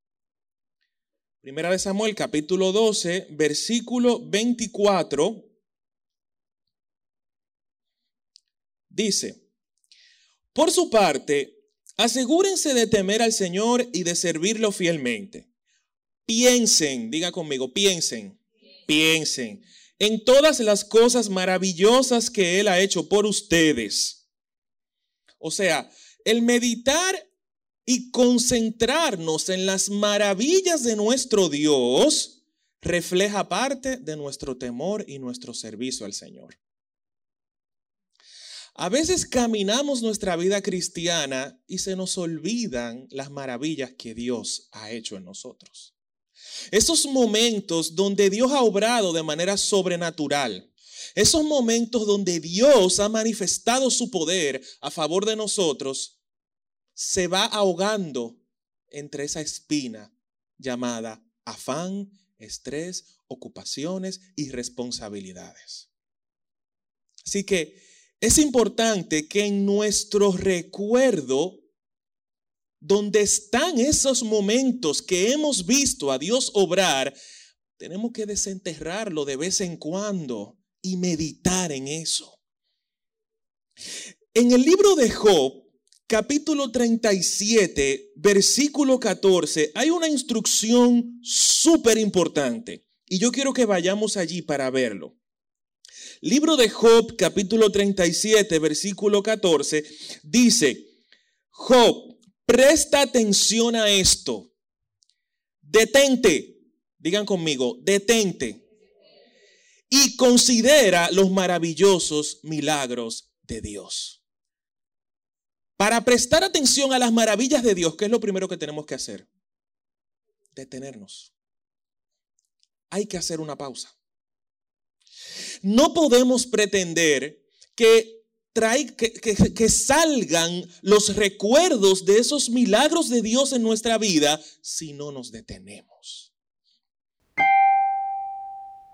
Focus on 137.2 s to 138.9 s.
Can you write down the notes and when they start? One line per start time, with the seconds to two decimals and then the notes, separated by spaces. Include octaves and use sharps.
137.38 G5 C7